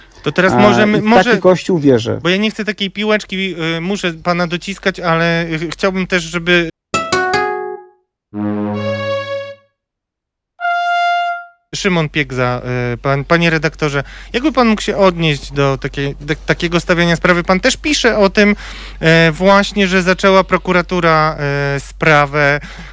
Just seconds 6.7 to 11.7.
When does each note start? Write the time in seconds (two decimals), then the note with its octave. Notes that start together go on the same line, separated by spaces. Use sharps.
6.94 E5
7.12 F#4
7.33 G#4
8.32 G#2
8.72 C#5
10.62 F5